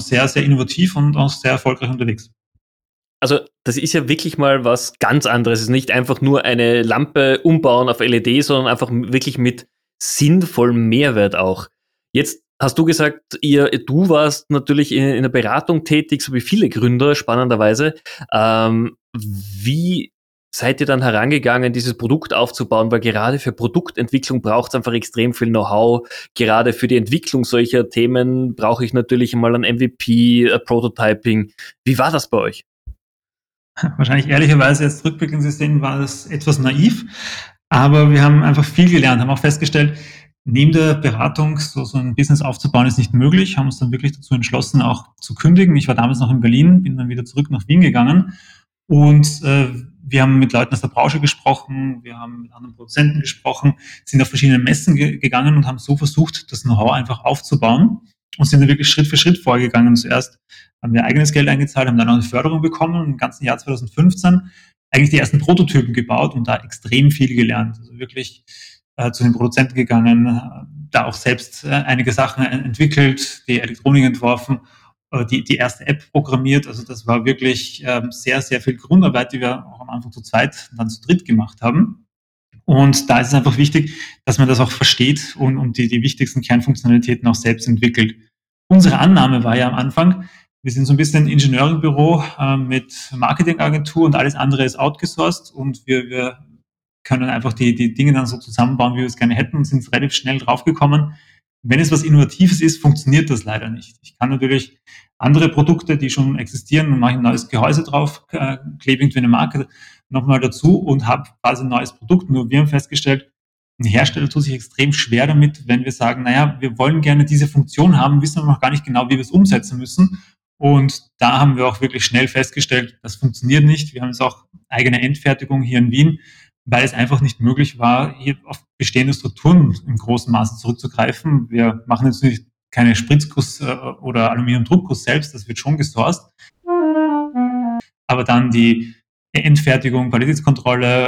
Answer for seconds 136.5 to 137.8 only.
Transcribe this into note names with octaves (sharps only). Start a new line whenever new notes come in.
F4
D#4
D#4
D4
B3
B3
A#3